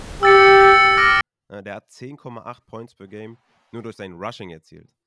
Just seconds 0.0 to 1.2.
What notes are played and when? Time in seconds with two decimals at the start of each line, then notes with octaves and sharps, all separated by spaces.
0.22 G4 E6 A6 C#7
0.60 E6 A6 C#7
0.97 D6 F6 A#6 D7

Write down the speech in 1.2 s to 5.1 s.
Ne, der hat 10,8 Points per Game nur durch sein Rushing erzielt.